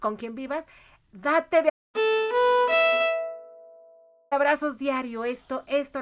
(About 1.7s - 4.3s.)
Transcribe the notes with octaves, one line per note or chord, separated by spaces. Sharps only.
A4
B4
E5